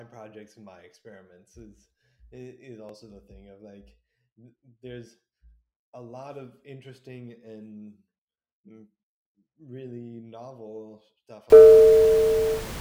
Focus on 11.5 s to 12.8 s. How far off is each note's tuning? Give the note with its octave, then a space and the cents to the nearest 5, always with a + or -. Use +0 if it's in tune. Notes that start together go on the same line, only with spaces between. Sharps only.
A4 +15 D#5 +0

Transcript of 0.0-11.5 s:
projects and my experiments is is also the thing of like there's a lot of interesting and mm, really novel stuff